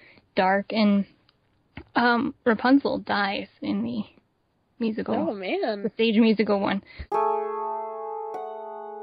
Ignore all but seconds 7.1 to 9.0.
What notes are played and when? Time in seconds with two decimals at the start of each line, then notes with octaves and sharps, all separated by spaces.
7.12 A3 G#4
8.34 F#5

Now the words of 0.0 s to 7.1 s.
dark and um Rapunzel dies in the musical. Oh man. the stage musical one.